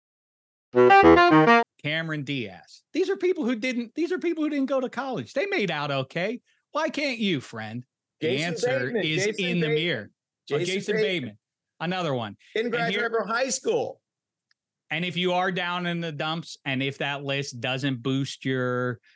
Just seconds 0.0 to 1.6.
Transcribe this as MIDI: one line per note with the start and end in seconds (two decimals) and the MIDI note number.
0.76 0.87 47
0.90 1.02 67
1.03 1.13 40
1.16 1.29 65
1.30 1.43 51
1.47 1.59 58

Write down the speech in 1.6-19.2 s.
Cameron Diaz. These are people who didn't. These are people who didn't go to college. They made out okay. Why can't you, friend? The Jason answer Bateman, is Jason in Bateman. the mirror. Oh, Jason, Jason Bateman. Bateman. Another one. Didn't graduate from high school. And if you are down in the dumps, and if that list doesn't boost your